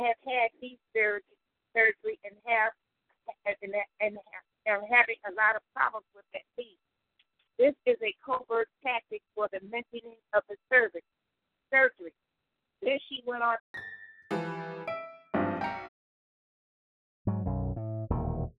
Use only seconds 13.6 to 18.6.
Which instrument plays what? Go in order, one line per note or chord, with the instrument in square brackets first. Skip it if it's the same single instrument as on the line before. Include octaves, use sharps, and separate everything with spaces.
[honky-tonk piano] A6 A#6
E3 F3 G3
[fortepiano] E5 [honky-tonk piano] D7
[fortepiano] G#1 G2 F3
[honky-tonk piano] B1 C#7 [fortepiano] G5 A#5
[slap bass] G#2 F#3
B1 F#2
A2
E1 D#2 A#2 D#3